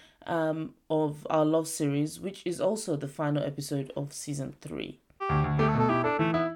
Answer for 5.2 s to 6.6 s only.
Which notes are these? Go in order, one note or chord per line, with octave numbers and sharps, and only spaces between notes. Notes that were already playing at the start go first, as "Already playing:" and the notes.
Already playing: G4
D2
D2
A3 G4
A4
B2
A4
E4 G4
D4 A4
E3 A3
B3 E4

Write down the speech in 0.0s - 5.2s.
um, of our love series, which is also the final episode of season three.